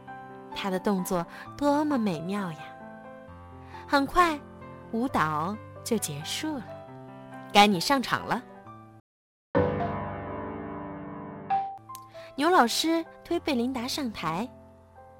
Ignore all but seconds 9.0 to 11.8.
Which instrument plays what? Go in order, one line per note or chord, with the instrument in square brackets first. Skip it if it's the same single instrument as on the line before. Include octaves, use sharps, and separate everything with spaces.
[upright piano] A1 D2 G2 [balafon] D4 B4 C#5
[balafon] F5
G5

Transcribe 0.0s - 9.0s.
他的动作多么美妙呀！很快，舞蹈就结束了，该你上场了。